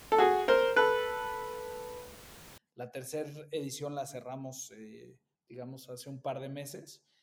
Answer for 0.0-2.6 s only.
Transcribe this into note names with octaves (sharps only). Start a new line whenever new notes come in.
A4
F#4 G#4
A#4 C5
A4 B4